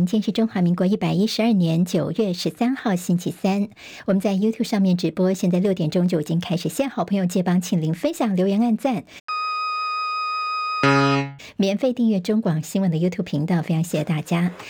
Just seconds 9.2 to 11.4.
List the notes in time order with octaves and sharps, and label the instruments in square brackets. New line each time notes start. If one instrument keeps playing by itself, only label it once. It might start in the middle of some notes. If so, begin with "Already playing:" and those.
[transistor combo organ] D#6
[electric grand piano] C#3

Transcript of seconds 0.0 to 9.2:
今天是中华民国一百一十二年九月十三号，星期三。我们在 YouTube 上面直播，现在六点钟就已经开始。谢好朋友借帮庆玲分享、留言、按赞，